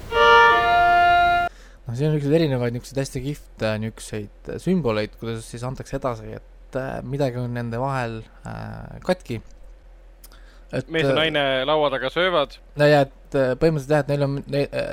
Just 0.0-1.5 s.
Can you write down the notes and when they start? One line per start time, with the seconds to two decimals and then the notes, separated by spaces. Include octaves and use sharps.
0.12 A#4 D5
0.53 F4